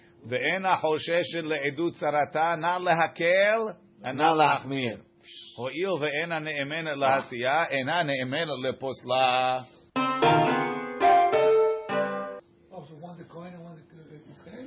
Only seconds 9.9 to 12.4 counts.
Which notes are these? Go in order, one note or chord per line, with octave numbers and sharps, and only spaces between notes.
C4
B2 D#3 F4 A#4
B3 C4 G#4
F4 G4 E5 F5 G5
A4 D#5
G3 C4 B4